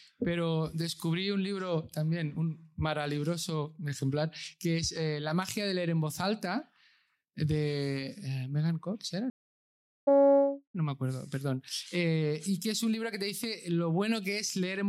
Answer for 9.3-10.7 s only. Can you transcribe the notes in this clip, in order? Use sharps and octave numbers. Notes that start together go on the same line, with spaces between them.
C#4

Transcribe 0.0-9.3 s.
pero descubrí un libro también, un maralibroso ejemplar, que es eh, La magia de leer en voz alta de eh, Megan Cox, ¿era?